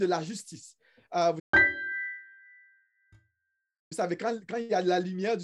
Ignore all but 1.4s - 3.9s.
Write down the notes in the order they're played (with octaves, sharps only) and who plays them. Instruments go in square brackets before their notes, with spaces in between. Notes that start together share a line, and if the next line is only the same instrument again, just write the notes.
[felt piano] G6 B6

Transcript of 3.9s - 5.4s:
savez, quand, il y a la lumière du